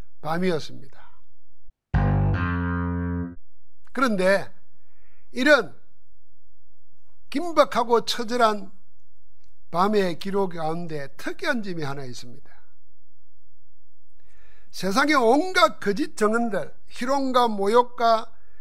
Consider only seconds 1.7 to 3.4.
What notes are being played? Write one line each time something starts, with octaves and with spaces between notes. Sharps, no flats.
G1
F2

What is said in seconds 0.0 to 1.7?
밤이었습니다.